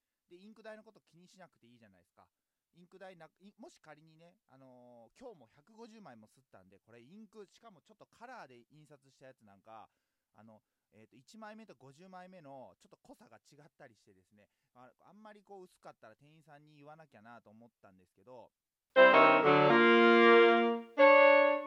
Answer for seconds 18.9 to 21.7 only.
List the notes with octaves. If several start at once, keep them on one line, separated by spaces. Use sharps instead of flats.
G3 C4 E4 C5
G2 D#3 C4 C#5 D#5 E5
D3 F#3
A#3 F4
D4 C#5